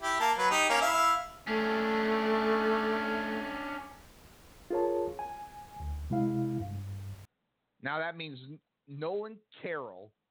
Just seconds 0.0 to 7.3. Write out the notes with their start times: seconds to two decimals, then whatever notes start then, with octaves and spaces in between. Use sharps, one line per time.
0.01 E4 G4
0.20 A#3 A5
0.38 F#3 B4
0.51 D#4 G4
0.69 A#3 C#4
0.81 E4 E5 F5
1.47 A3 C#4 D4
4.71 F4 G#4 A#4 C#5 A5
5.19 G#5
5.80 D2
6.10 C3 G#3 E4 F5
6.60 G2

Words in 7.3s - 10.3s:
Now that means Nolan Carroll,